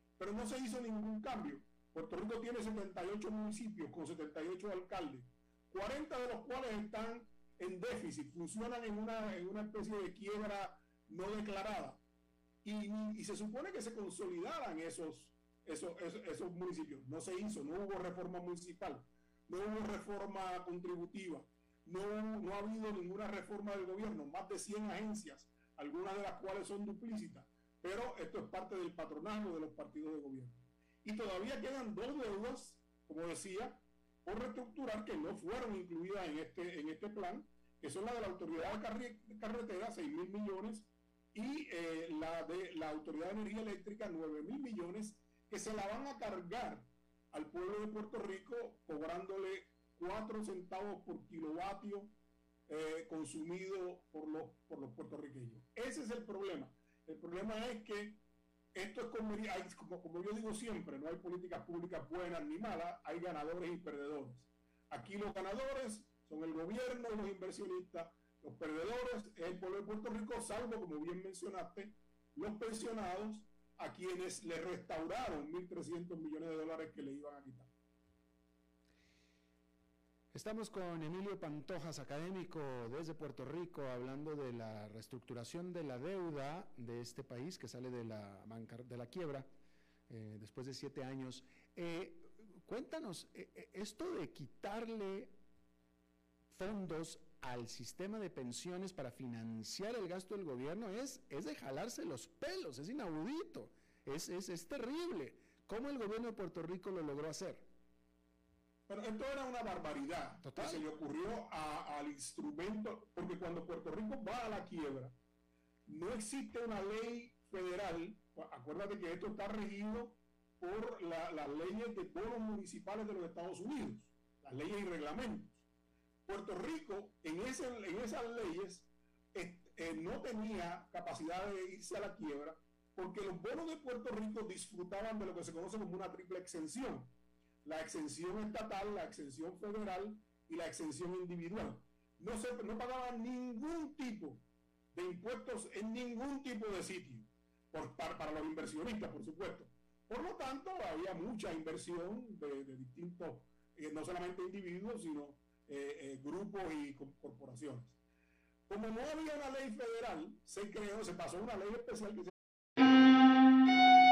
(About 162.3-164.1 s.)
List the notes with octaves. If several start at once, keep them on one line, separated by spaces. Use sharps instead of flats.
C4
F#5